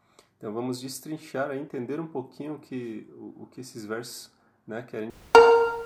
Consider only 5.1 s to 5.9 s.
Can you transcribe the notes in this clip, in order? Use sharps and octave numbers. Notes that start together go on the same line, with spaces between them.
A#4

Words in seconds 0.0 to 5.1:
Então vamos destrinchar e entender um pouquinho que, o, o que esses versos né, querem